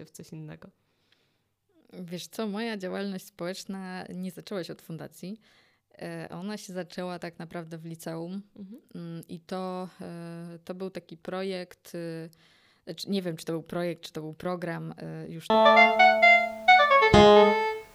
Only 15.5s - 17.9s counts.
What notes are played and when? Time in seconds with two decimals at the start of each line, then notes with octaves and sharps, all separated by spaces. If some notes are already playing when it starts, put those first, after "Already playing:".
Already playing: A3
15.65 D5
15.77 F5
15.99 F#5
16.23 F5
16.68 F#5
16.79 D5
16.91 C#5
17.02 A4
17.13 G#3 F4
17.36 A4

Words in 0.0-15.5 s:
się w coś innego? Wiesz co, moja działalność społeczna nie zaczęła się od fundacji. E, ona się zaczęła tak naprawdę w liceum mhm. Mm, i to, e, to był taki projekt, e, znaczy nie wiem, czy to był projekt, czy to był program, już